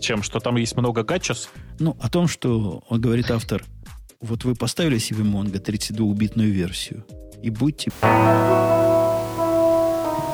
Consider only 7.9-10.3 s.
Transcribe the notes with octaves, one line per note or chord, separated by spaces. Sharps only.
A2 F#3 B3 D#5
E5
F#4
E4
E4
D#4